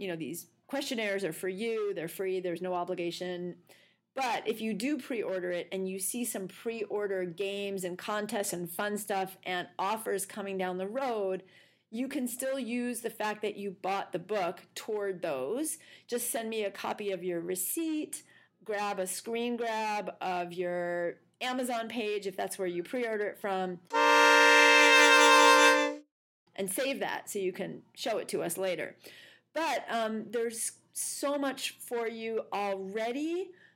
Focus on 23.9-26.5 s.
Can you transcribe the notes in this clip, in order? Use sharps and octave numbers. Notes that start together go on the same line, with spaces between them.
D4 A#4 C5